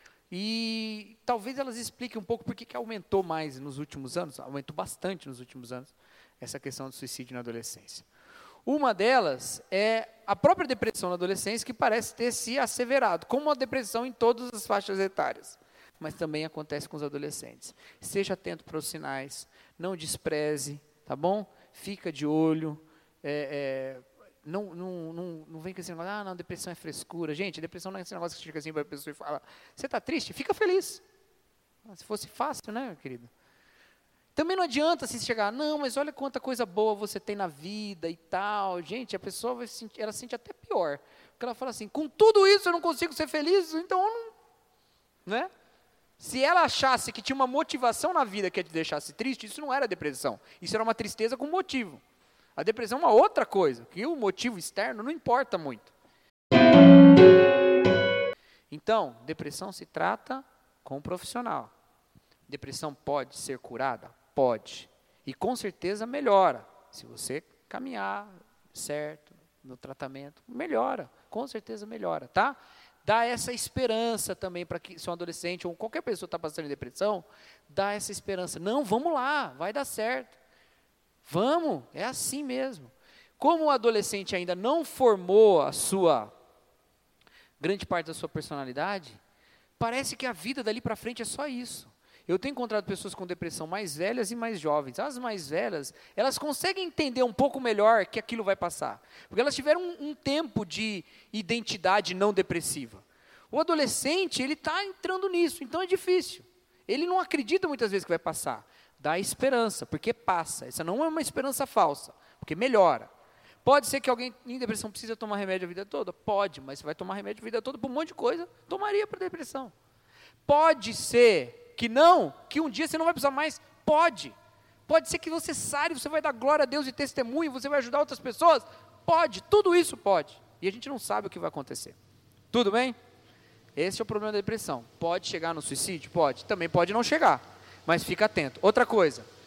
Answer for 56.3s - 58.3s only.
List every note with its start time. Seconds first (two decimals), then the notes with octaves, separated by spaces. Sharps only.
56.52 B3 C4 E4 F4 C5
56.73 F3 G3 B3 C#4
57.16 C4 F#4 G#4 C#5
57.85 B4 C#5